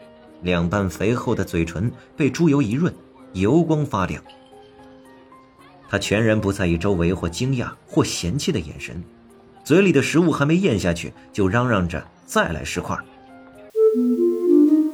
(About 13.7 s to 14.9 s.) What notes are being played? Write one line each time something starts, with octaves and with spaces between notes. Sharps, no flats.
A4
B3
F4
D4
D#4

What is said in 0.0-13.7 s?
两瓣肥厚的嘴唇被猪油一润，油光发亮。他全然不在意周围或惊讶或嫌弃的眼神，嘴里的食物还没咽下去，就嚷嚷着再来十块。